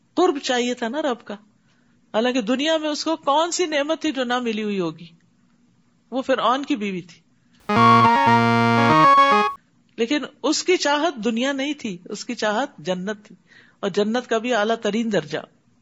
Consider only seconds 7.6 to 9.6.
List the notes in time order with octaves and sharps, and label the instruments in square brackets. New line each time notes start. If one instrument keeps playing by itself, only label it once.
[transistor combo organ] G#3
[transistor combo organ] A#2 A#3 [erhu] C#6
[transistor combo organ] A#3 [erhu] A#5
[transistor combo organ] C#4
A#2 A#3
C#4
[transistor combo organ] D#3 D#4 [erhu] C#6
[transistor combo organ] C#4 C#5
C#4 C#5
G#3 G#4